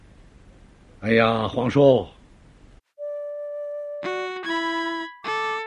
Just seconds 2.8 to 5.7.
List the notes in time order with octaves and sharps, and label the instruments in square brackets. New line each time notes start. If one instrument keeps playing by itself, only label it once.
[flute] D5
[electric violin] F#4
[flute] E4 [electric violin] B5 G#6
[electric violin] A4 [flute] D6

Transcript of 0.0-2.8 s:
哎呀，皇叔，